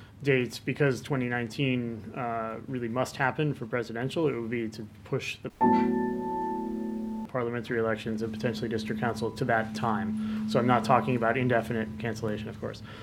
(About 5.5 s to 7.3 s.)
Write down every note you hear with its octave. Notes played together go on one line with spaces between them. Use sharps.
A2 F#3 B3 A5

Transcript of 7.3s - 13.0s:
parliamentary elections and potentially district council to that time. So I'm not talking about indefinite cancellation, of course.